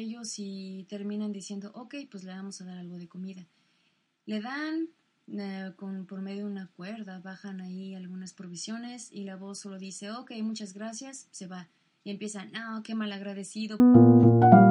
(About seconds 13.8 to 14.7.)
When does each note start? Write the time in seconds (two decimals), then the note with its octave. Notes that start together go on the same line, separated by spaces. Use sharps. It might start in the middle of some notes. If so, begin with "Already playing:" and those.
Already playing: B3
13.94 A#2
14.23 A#2
14.42 F#5
14.52 G3 F5